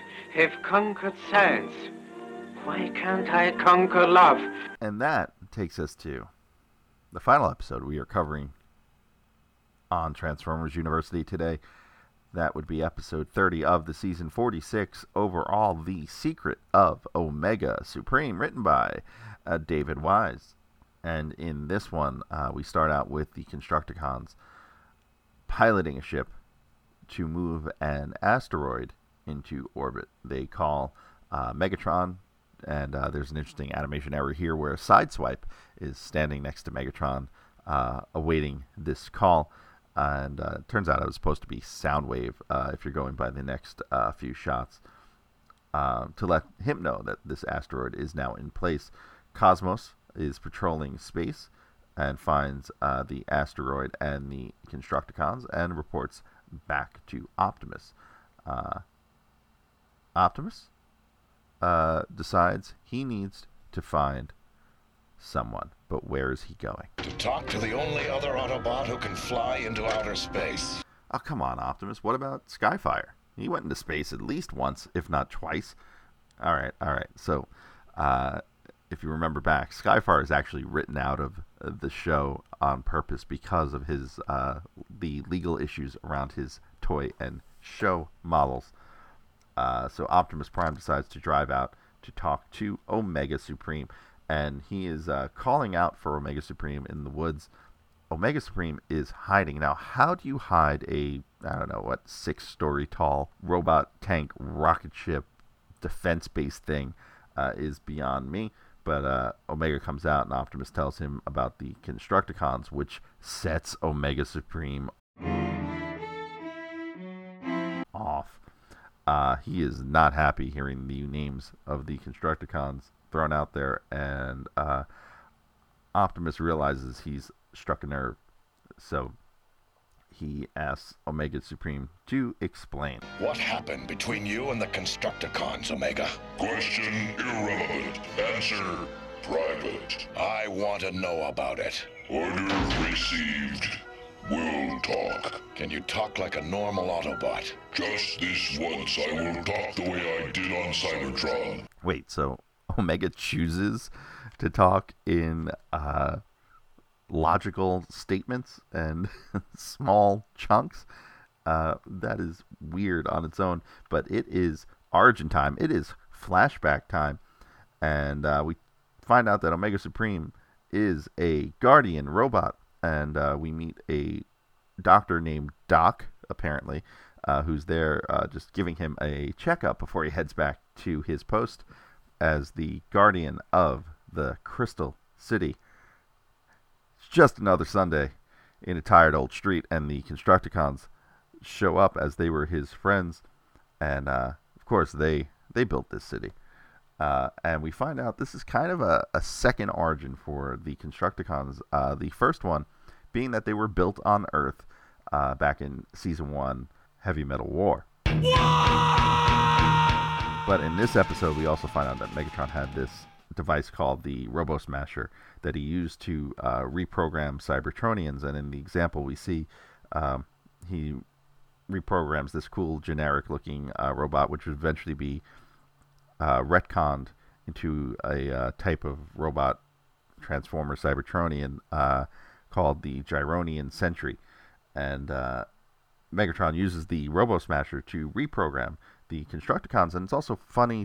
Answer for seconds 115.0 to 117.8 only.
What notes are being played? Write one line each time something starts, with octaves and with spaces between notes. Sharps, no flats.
E2 D3 D#3 G3 F4
D4 E4
A4
E4
F#3
F3 C4 E4